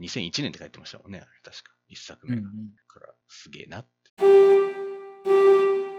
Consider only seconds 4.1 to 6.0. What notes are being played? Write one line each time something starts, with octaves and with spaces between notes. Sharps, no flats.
G4
G4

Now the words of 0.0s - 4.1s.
2001年って書いてましたもんね、あれ確か。一作目から、すげえなって。